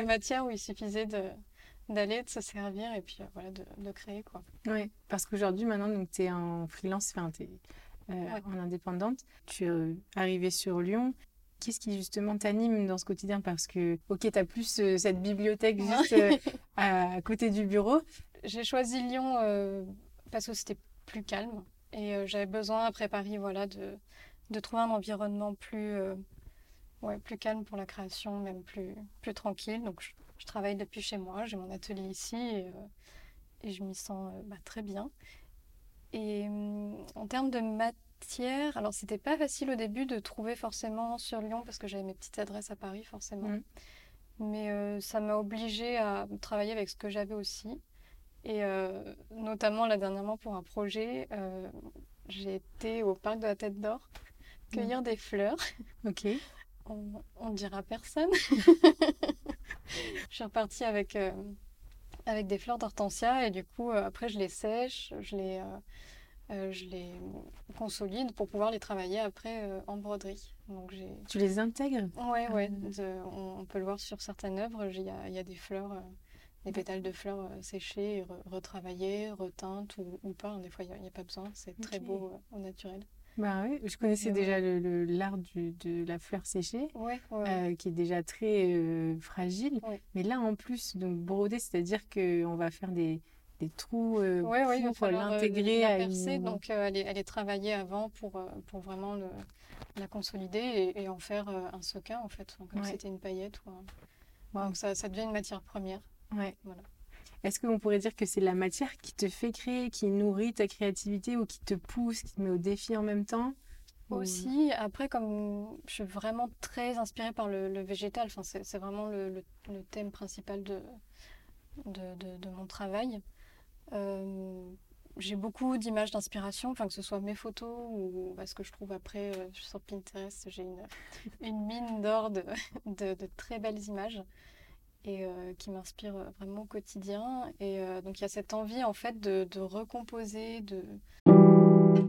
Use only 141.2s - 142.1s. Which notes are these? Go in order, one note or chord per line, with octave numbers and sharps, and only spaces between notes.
E3 F#3 G3